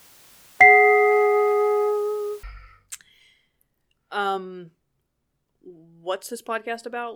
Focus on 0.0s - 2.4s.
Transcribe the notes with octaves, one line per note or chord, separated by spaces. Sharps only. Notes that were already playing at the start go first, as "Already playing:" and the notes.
G#4 F#5 B6 C7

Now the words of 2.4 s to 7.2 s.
Um, what's this podcast about?